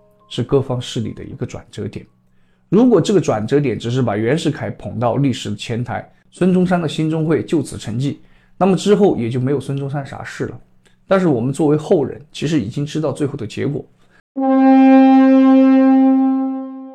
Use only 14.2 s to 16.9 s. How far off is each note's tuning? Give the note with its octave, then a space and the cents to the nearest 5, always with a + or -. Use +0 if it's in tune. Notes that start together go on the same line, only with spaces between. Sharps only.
C4 +25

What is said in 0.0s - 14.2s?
是各方势力的一个转折点。如果这个转折点只是把袁世凯捧到历史的前台，孙中山的新中会就此沉寂，那么之后也就没有孙中山啥事了。但是我们作为后人，其实已经知道最后的结果。